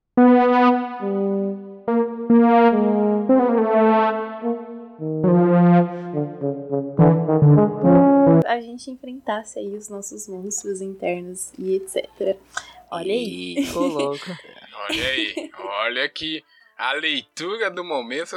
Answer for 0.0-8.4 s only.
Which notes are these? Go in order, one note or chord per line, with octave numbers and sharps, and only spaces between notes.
B3
G3
A#3
A#3
G#3
C4
B3
A#3
A3
A#3
D#3
F#3
F3
D3
C#3
C#3
D3 E3
D#3
D3
G#3
F3 C#4
E3